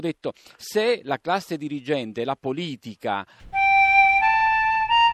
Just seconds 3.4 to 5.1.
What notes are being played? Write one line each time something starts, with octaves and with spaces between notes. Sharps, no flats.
G5
A5
A#5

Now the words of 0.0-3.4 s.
detto se la classe dirigente, la politica